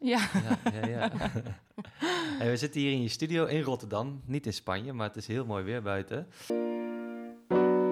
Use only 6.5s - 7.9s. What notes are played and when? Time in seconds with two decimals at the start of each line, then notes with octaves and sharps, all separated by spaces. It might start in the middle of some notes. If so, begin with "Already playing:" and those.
Already playing: A#3 D4 F4 A#4
7.50 F#3 B3 D4 F#4